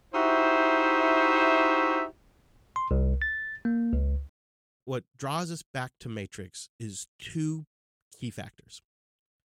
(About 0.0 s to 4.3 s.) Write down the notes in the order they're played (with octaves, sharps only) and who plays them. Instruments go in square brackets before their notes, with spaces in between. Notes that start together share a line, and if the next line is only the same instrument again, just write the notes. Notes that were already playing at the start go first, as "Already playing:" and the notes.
[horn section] D#4 E4 F#4 G4 C5 E5
[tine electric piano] C6
C2
A6
A#3
C#2